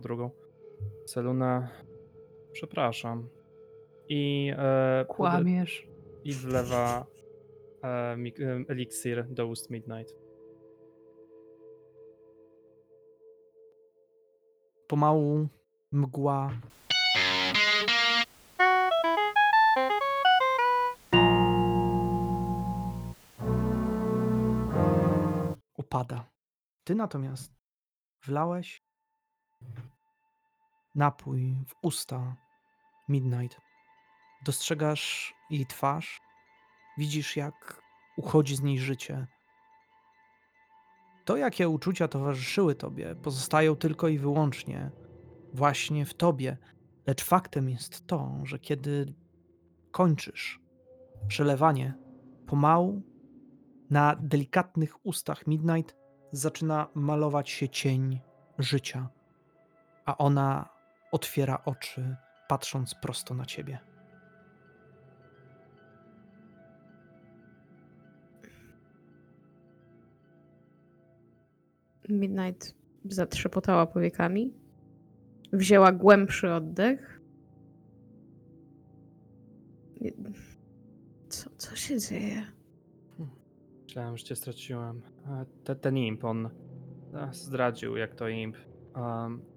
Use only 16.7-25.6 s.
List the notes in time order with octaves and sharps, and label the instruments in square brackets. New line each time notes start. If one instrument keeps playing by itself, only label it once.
[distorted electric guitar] F#5
F#2
G#3
A#3
[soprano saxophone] F#4
E5
E4
G#4
G#5
A5
C4
G#4
C#5
F#5
C5
B4
[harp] A#1 A#5 [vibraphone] F#3 G#5 [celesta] F4 F7
[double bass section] B1 A3
E2 G2 D#3 F3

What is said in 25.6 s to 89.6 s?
opada. Ty natomiast wlałeś napój w usta Midnight. Dostrzegasz jej twarz, widzisz jak uchodzi z niej życie. To, jakie uczucia towarzyszyły tobie, pozostają tylko i wyłącznie właśnie w tobie. Lecz faktem jest to, że kiedy kończysz przelewanie, pomału na delikatnych ustach Midnight zaczyna malować się cień życia, a ona otwiera oczy, patrząc prosto na ciebie. Midnight zatrzepotała powiekami. Wzięła głębszy oddech. Co, co się dzieje? Myślałem, że cię straciłem. E, Te, ten imp, on zdradził, jak to imp. Um,